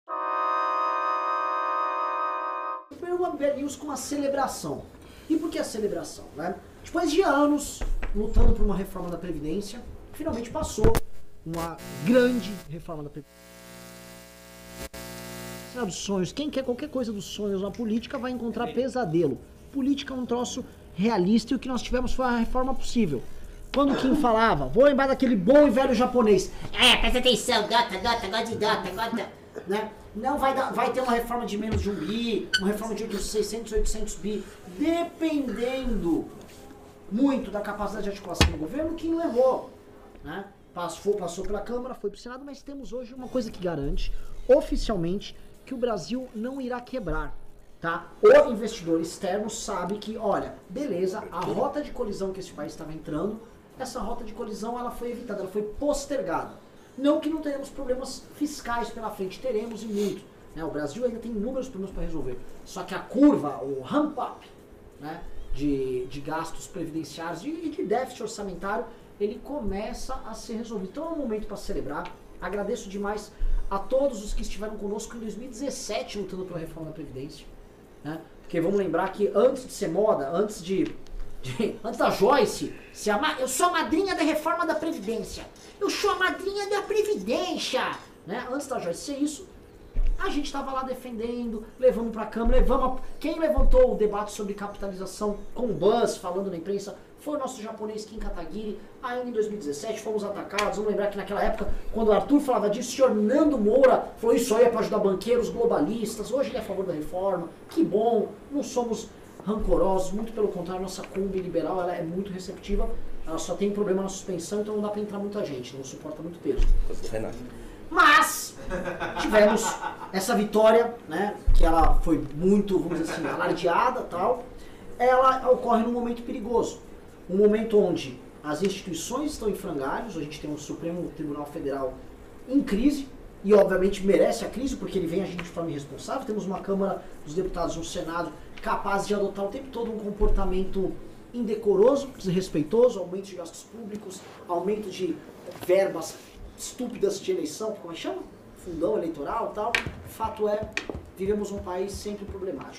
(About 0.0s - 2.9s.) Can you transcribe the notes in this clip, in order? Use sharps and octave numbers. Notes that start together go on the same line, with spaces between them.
D#4 E4 F#4 C5 D5 D#6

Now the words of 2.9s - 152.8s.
Primeiro, uma Bad News com uma celebração. E por que a celebração, né? Depois de anos lutando por uma reforma da Previdência, finalmente passou uma grande reforma da Previdência. dos sonhos. Quem quer qualquer coisa dos sonhos na política vai encontrar pesadelo. Política é um troço realista e o que nós tivemos foi a reforma possível. Quando o Kim falava, vou lembrar daquele bom e velho japonês. É, presta atenção, dota, dota, gosta de dota, gosta. Né? Não vai, dar, vai ter uma reforma de menos de um bi, uma reforma de 600, 800 bi, dependendo muito da capacidade de articulação do governo, Kim levou. Né? Passou, passou pela Câmara, foi para o Senado, mas temos hoje uma coisa que garante, oficialmente, que o Brasil não irá quebrar. Tá? O investidor externo sabe que, olha, beleza, a rota de colisão que esse país estava entrando, essa rota de colisão ela foi evitada, ela foi postergada. Não que não tenhamos problemas fiscais pela frente, teremos e muito. Né? O Brasil ainda tem inúmeros problemas para resolver. Só que a curva, o ramp-up né, de, de gastos previdenciários e de déficit orçamentário, ele começa a ser resolvido. Então é um momento para celebrar. Agradeço demais a todos os que estiveram conosco em 2017 lutando pela reforma da Previdência. Né? Porque vamos lembrar que antes de ser moda, antes de, antes da Joyce se amar, eu sou a madrinha da reforma da Previdência. Eu sou a madrinha da Previdência. Né? Antes da Joyce ser isso, a gente estava lá defendendo, levando para a Câmara, levamos. Quem levantou o debate sobre capitalização com Buzz, falando na imprensa, foi o nosso japonês Kim Kataguiri. Ainda em 2017 fomos atacados. Vamos lembrar que naquela época, quando o Arthur falava disso, o senhor Nando Moura falou isso aí é para ajudar banqueiros globalistas. Hoje ele é a favor da reforma. Que bom, não somos rancorosos, muito pelo contrário, nossa Kombi liberal ela é muito receptiva. Ela só tem problema na suspensão, então não dá para entrar muita gente, não suporta muito peso. Renato. Mas tivemos essa vitória, né, que ela foi muito, vamos dizer assim, alardeada tal. Ela ocorre num momento perigoso. Um momento onde as instituições estão em frangalhos, a gente tem um Supremo Tribunal Federal em crise, e obviamente merece a crise porque ele vem agir de forma irresponsável. Temos uma Câmara dos Deputados, um Senado capaz de adotar o tempo todo um comportamento indecoroso, desrespeitoso, aumento de gastos públicos, aumento de verbas estúpidas de eleição, como é que chama? Fundão eleitoral tal. Fato é, vivemos um país sempre problemático.